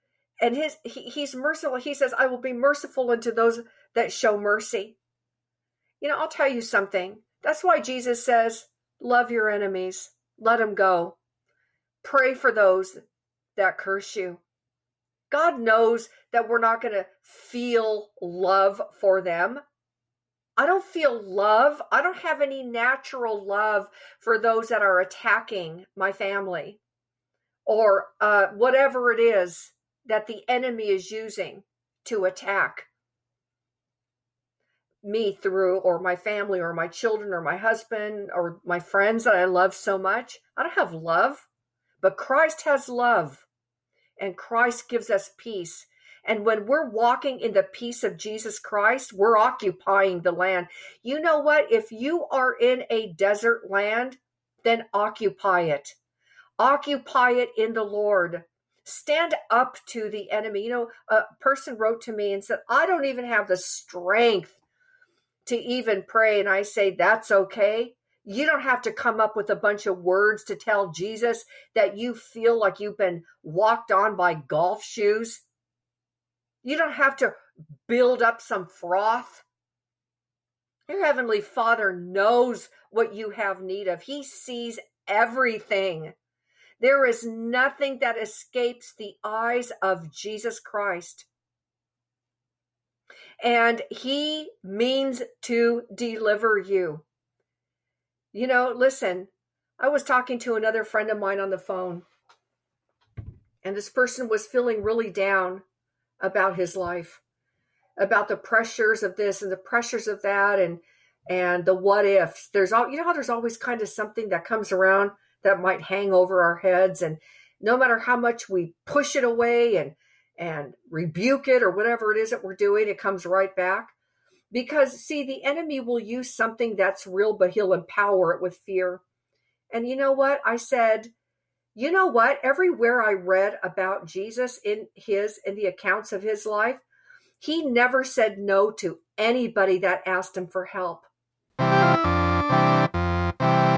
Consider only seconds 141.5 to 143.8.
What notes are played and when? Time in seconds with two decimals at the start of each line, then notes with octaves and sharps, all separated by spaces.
141.59 C3 E3 G3
141.72 G4
141.82 F4
141.94 E4
142.04 F2 D4
142.49 C3 E3 G3
142.94 F2
143.40 C3 E3 G3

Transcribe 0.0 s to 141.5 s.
and his, he, he's merciful. He says, I will be merciful unto those that show mercy. You know, I'll tell you something. That's why Jesus says, love your enemies, let them go. Pray for those that curse you. God knows that we're not going to feel love for them. I don't feel love. I don't have any natural love for those that are attacking my family or uh, whatever it is that the enemy is using to attack me through or my family or my children or my husband or my friends that I love so much. I don't have love, but Christ has love and Christ gives us peace. And when we're walking in the peace of Jesus Christ, we're occupying the land. You know what? If you are in a desert land, then occupy it. Occupy it in the Lord. Stand up to the enemy. You know, a person wrote to me and said, I don't even have the strength to even pray. And I say, that's okay. You don't have to come up with a bunch of words to tell Jesus that you feel like you've been walked on by golf shoes. You don't have to build up some froth. Your Heavenly Father knows what you have need of. He sees everything. There is nothing that escapes the eyes of Jesus Christ. And He means to deliver you. You know, listen, I was talking to another friend of mine on the phone, and this person was feeling really down about his life, about the pressures of this and the pressures of that, and and the what ifs. There's all you know how there's always kind of something that comes around that might hang over our heads, and no matter how much we push it away and and rebuke it or whatever it is that we're doing, it comes right back. Because, see, the enemy will use something that's real, but he'll empower it with fear. And you know what? I said, you know what? Everywhere I read about Jesus in his, in the accounts of his life, he never said no to anybody that asked him for help.